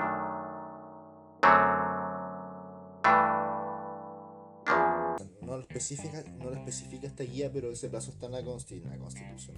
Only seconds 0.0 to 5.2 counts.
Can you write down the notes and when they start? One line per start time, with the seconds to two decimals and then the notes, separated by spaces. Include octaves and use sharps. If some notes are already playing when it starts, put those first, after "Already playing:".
Already playing: F#2 D#3 F#3 A3 D4
1.43 F#2 D3 F#3 A3 C4
3.04 G2 E3 A3 D4
4.67 E2 C#3 F3 A#3 D4